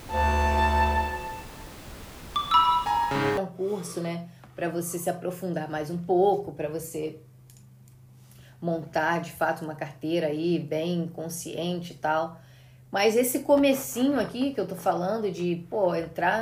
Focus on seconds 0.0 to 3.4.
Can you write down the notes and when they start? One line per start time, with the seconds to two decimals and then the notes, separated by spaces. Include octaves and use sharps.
0.12 D2 A5
2.36 D6
2.51 B5 E6
2.86 G#5 A#5
3.11 G#2 C#3